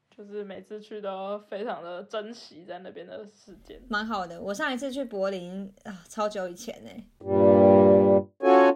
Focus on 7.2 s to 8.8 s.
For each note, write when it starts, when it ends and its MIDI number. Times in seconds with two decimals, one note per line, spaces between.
7.22 8.17 43
7.22 8.17 46
7.22 8.17 55
8.43 8.69 61
8.43 8.69 65
8.43 8.69 66
8.43 8.69 69
8.43 8.69 73
8.43 8.69 80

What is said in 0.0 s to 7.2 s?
就是每次去都非常的珍惜在那边的时间。蛮好的。我上一次去柏林啊，超久以前呢，